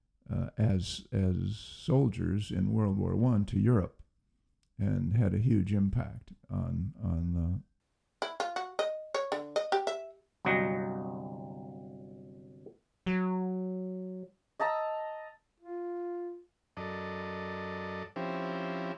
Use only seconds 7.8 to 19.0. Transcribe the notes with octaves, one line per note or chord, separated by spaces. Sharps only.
E4
F4
F#4
D#5
C#5
D3
D#5
G4
E5
G1 C2 F#3 F#4 D#5 A#5
F#3
D#5 A5 A#5 E6
F4
F#2 A4 D5 D#5
F3 C4 C#4 E4 G4